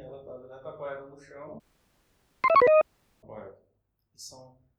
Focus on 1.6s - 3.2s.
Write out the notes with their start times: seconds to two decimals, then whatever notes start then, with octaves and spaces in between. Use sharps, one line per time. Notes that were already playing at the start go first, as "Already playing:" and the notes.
2.44 C6
2.50 E5
2.56 C#6
2.62 B4
2.67 D#5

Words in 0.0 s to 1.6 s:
Ela está tá apoiada no chão.